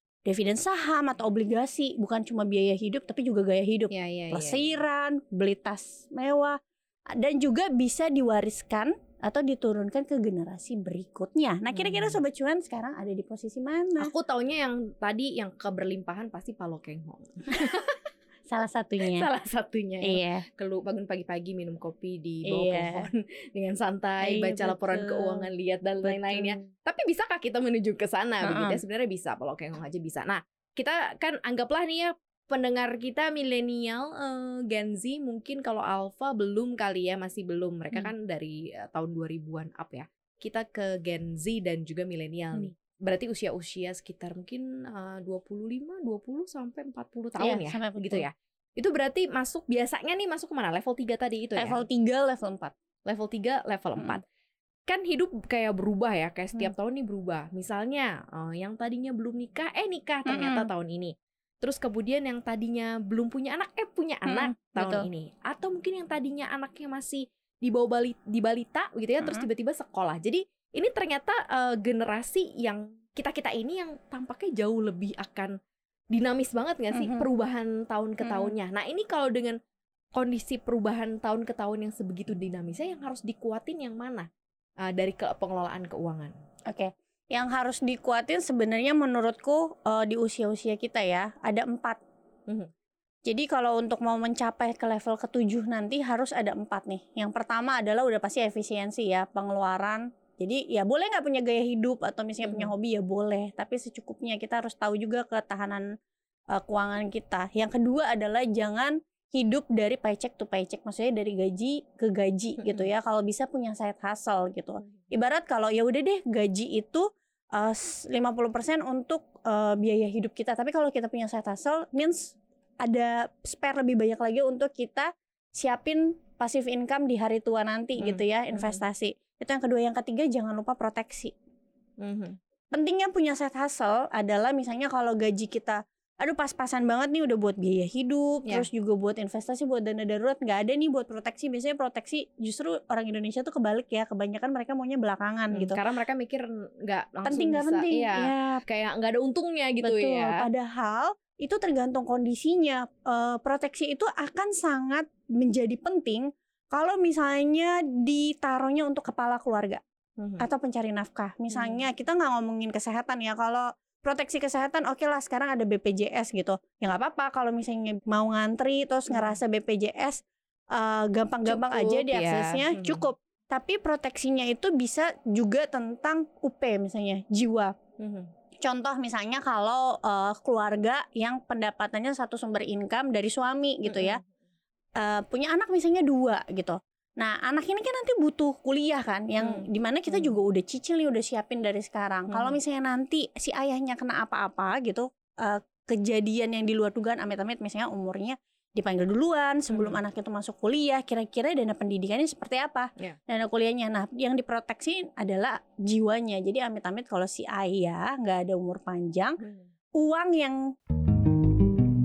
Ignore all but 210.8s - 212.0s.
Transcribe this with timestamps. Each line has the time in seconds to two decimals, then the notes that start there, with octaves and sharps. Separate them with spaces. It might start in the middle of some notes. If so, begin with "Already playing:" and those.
210.90 D#2
211.08 G#2
211.26 D#3
211.44 G#1
211.60 G3
211.78 B2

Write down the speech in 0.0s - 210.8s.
dividen saham atau obligasi, bukan cuma biaya hidup tapi juga gaya hidup Iya, iya, iya, iya. plesiran, beli tas mewah, dan juga bisa diwariskan atau diturunkan ke generasi berikutnya. Nah, kira-kira Hmm. sobat cuan sekarang ada di posisi mana? Aku taunya yang tadi yang keberlimpahan pasti Palo Kenghong. Salah satunya. Salah satunya. Iya. Kelu bangun pagi-pagi minum kopi di bawah Iya. pohon dengan santai, Iya, baca laporan betul. keuangan, lihat dan lain-lainnya. Tapi bisakah kita menuju ke sana begitu ya? Sebenarnya bisa, Palo Kenghong aja bisa. Nah, kita kan anggaplah nih ya pendengar kita milenial eh, Gen Z mungkin kalau Alpha belum kali ya, masih belum. Mereka Hmm. kan dari eh, tahun 2000-an up ya. Kita ke Gen Z dan juga milenial Hmm. nih. Berarti usia-usia sekitar mungkin eh, 25, 20 sampai 40 Iya, tahun ya. sampai begitu 40. ya. Itu berarti masuk biasanya nih masuk ke mana? Level 3 tadi itu ya? Level 3, level 4. level 3, level Mm. 4. Kan hidup kayak berubah ya, kayak setiap tahun nih berubah. Misalnya, eh, yang tadinya belum nikah, eh nikah ternyata Mm-mm. tahun ini. Terus kemudian yang tadinya belum punya anak, eh punya Mm-mm, anak tahun betul. ini. Atau mungkin yang tadinya anaknya masih di bawah bali, di balita gitu ya, terus Mm-mm. tiba-tiba sekolah. Jadi ini ternyata eh, generasi yang kita-kita ini yang tampaknya jauh lebih akan dinamis banget nggak sih Mhm. perubahan tahun ke Mhm. tahunnya. Nah ini kalau dengan kondisi perubahan tahun ke tahun yang sebegitu dinamisnya yang harus dikuatin yang mana uh, dari ke pengelolaan keuangan? Oke. Yang harus dikuatin sebenarnya menurutku eh, di usia-usia kita ya, ada empat. Mhm. Jadi kalau untuk mau mencapai ke level ketujuh nanti harus ada empat nih. Yang pertama adalah udah pasti efisiensi ya, pengeluaran. Jadi ya boleh nggak punya gaya hidup atau misalnya punya Mhm. hobi ya boleh, tapi secukupnya kita harus tahu juga ketahanan eh, keuangan kita. Yang kedua adalah jangan hidup dari paycheck to paycheck, maksudnya dari gaji ke gaji gitu ya. Kalau bisa punya side hustle gitu. Ibarat kalau ya udah deh gaji itu eh, s- 50% untuk eh, biaya hidup kita, tapi kalau kita punya side hustle means ada spare lebih banyak lagi untuk kita siapin passive income di hari tua nanti Hmm, gitu ya, hmm. investasi. Itu yang kedua, yang ketiga jangan lupa proteksi. Mhm. Pentingnya punya side hustle adalah misalnya kalau gaji kita aduh pas-pasan banget nih udah buat biaya hidup, Ya. terus juga buat investasi, buat dana darurat nggak ada nih buat proteksi. Biasanya proteksi justru orang Indonesia tuh kebalik ya, kebanyakan mereka maunya belakangan Hmm, gitu. Karena mereka mikir nggak langsung Penting nggak penting? iya, Ya, kayak nggak ada untungnya gitu Betul. ya. Padahal itu tergantung kondisinya. Eh, proteksi itu akan sangat menjadi penting kalau misalnya ditaruhnya untuk kepala keluarga Mhm. atau pencari nafkah. Misalnya Hmm. kita nggak ngomongin kesehatan ya. Kalau proteksi kesehatan, oke lah sekarang ada BPJS gitu. Ya nggak apa-apa kalau misalnya mau ngantri terus Hmm. ngerasa BPJS eh, gampang-gampang Cukup, aja ya. diaksesnya Hmm. cukup. Tapi proteksinya itu bisa juga tentang UP misalnya jiwa Mhm. contoh misalnya kalau eh, keluarga yang pendapatannya satu sumber income dari suami gitu ya Eh, punya anak misalnya dua gitu nah anak ini kan nanti butuh kuliah kan yang Hmm. di mana kita Hmm. juga udah cicil nih udah siapin dari sekarang kalau Hmm. misalnya nanti si ayahnya kena apa-apa gitu eh, kejadian yang di luar dugaan amit-amit misalnya umurnya dipanggil duluan sebelum Hmm. anak itu masuk kuliah kira-kira dana pendidikannya seperti apa Ya. dana kuliahnya nah yang diproteksi adalah jiwanya jadi amit-amit kalau si ayah nggak ada umur panjang uang yang